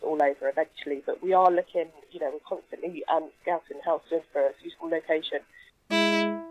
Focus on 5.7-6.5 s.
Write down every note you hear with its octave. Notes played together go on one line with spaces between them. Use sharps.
G#3 E4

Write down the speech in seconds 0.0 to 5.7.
all over eventually, but we are looking, you know, we're constantly um, scouting Helston for a suitable location.